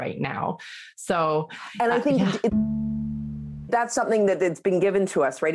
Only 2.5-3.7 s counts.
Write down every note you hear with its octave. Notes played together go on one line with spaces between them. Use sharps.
D2 A3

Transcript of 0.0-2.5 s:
right now. So and i uh, think uh, yeah.